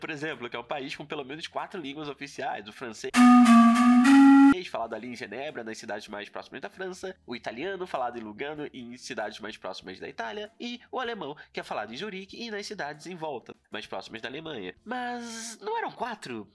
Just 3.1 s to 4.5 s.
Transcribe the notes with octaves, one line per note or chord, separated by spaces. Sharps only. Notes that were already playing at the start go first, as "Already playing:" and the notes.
B3
A#3
B3
C#4